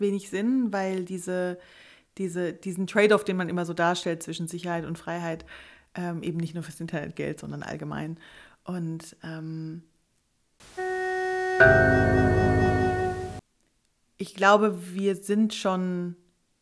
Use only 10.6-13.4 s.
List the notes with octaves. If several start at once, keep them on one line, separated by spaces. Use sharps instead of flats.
F#4
G#1 F2 C3 F#6 G6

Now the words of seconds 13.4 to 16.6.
ich glaube, wir sind schon,